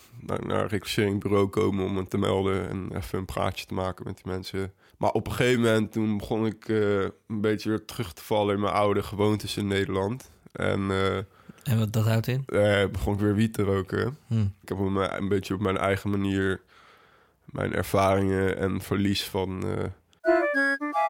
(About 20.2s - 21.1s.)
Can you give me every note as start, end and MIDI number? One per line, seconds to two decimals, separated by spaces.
20.25 20.40 64
20.25 20.40 65
20.25 20.40 76
20.25 20.40 90
20.42 20.52 74
20.55 20.73 61
20.55 20.73 92
20.80 20.90 62
20.94 21.06 76
20.94 21.06 77
20.94 21.06 80
20.94 21.06 86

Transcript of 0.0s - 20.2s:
naar, naar een reclasseringsbureau komen om me te melden en even een praatje te maken met die mensen. Maar op een gegeven moment toen begon ik eh, een beetje weer terug te vallen in mijn oude gewoontes in Nederland. En eh, En wat dat houdt in? eh, begon ik weer wiet te roken. Hm. Ik heb op mijn, een beetje op mijn eigen manier mijn ervaringen en verlies van,